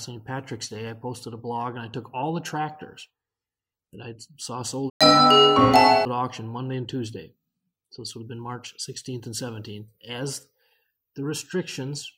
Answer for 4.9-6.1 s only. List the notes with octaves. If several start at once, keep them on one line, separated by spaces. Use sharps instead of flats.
D3 B3 D#5 G5 E6
G#4
B1 C4 C#6
E5 F#5 G#5 A5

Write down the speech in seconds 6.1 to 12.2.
at auction Monday and Tuesday. So this would have been March 16th and 17th as the restrictions